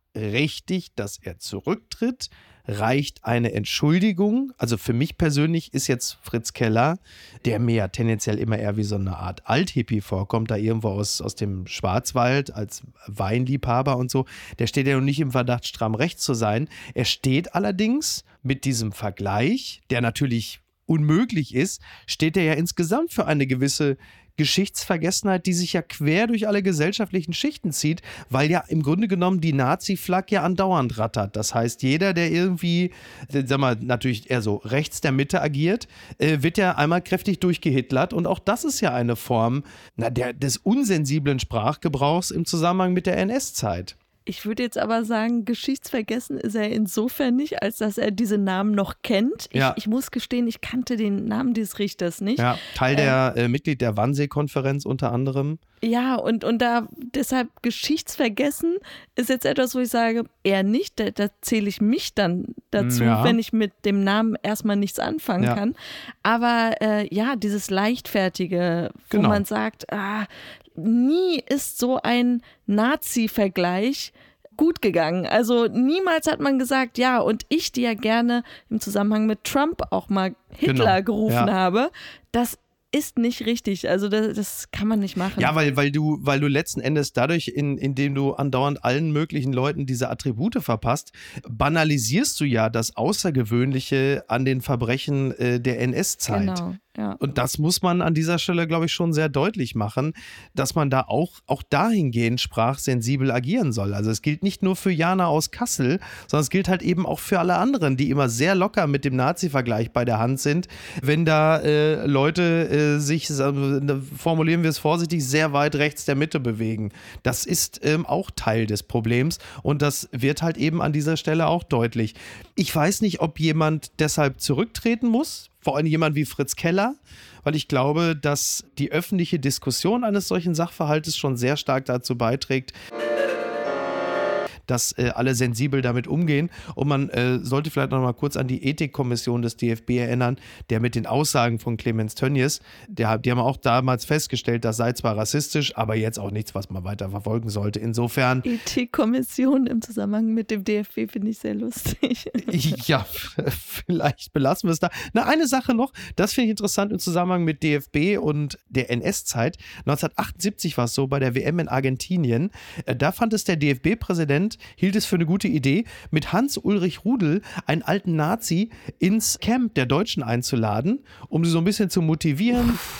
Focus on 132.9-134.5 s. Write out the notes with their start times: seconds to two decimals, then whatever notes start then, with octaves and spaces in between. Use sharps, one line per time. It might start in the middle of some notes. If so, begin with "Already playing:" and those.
Already playing: A2 F3 A#3 D4 F4
132.99 D5
133.16 C#5
133.28 C5
133.39 C5
133.52 D5
133.64 F#2 C#3 F3 G#3 C4
134.05 D#5
134.12 D5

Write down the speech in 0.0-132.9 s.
richtig, dass er zurücktritt? Reicht eine Entschuldigung? Also für mich persönlich ist jetzt Fritz Keller, der mir ja tendenziell immer eher wie so eine Art Althippie vorkommt, da irgendwo aus, aus dem Schwarzwald als Weinliebhaber und so, der steht ja noch nicht im Verdacht, stramm rechts zu sein. Er steht allerdings mit diesem Vergleich, der natürlich unmöglich ist, steht er ja insgesamt für eine gewisse Geschichtsvergessenheit, die sich ja quer durch alle gesellschaftlichen Schichten zieht, weil ja im Grunde genommen die Nazi-Flagge ja andauernd rattert. Das heißt, jeder, der irgendwie, sag mal, natürlich eher so rechts der Mitte agiert, äh, wird ja einmal kräftig durchgehitlert. Und auch das ist ja eine Form na, der, des unsensiblen Sprachgebrauchs im Zusammenhang mit der NS-Zeit. Ich würde jetzt aber sagen, geschichtsvergessen ist er insofern nicht, als dass er diese Namen noch kennt. Ich, Ja. ich muss gestehen, ich kannte den Namen des Richters nicht. Ja, Teil der äh, Mitglied der Wannsee-Konferenz unter anderem. Ja, und, und da deshalb geschichtsvergessen ist jetzt etwas, wo ich sage, eher nicht. Da, da zähle ich mich dann dazu, Ja. wenn ich mit dem Namen erstmal nichts anfangen Ja. kann. Aber äh, ja, dieses Leichtfertige, wo Genau. man sagt, ah, nie ist so ein Nazi-Vergleich gut gegangen. Also niemals hat man gesagt, ja, und ich, die ja gerne im Zusammenhang mit Trump auch mal Hitler Genau, gerufen ja. habe, das ist nicht richtig. Also das, das kann man nicht machen. Ja, weil, weil du, weil du letzten Endes dadurch, in, indem du andauernd allen möglichen Leuten diese Attribute verpasst, banalisierst du ja das Außergewöhnliche an den Verbrechen äh, der NS-Zeit. Genau, Und das muss man an dieser Stelle, glaube ich, schon sehr deutlich machen, dass man da auch, auch dahingehend sprachsensibel agieren soll. Also es gilt nicht nur für Jana aus Kassel, sondern es gilt halt eben auch für alle anderen, die immer sehr locker mit dem Nazi-Vergleich bei der Hand sind, wenn da äh, Leute äh, sich, äh, formulieren wir es vorsichtig, sehr weit rechts der Mitte bewegen. Das ist ähm, auch Teil des Problems und das wird halt eben an dieser Stelle auch deutlich. Ich weiß nicht, ob jemand deshalb zurücktreten muss, vor allem jemand wie Fritz Keller, weil ich glaube, dass die öffentliche Diskussion eines solchen Sachverhaltes schon sehr stark dazu beiträgt,